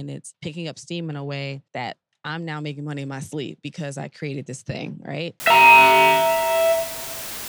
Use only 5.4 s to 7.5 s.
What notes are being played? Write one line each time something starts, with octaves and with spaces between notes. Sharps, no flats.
E5 A#5